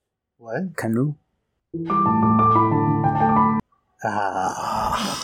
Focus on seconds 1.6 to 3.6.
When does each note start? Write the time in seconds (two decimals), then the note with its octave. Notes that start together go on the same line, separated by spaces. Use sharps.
1.74 E3
1.90 G3 D6
2.06 A2 A5
2.23 A2 D6
2.39 A3 D6
2.55 E4 B5
2.71 D3 A5
2.88 D3
3.04 D3 G5
3.15 A5
3.20 A3 G5
3.29 D6
3.36 B5